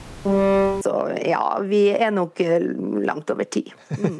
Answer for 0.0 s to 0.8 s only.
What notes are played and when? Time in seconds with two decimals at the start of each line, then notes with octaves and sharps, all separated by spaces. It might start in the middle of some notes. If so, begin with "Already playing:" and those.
0.26 G3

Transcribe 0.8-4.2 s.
Så ja, vi er nok eh, langt over ti.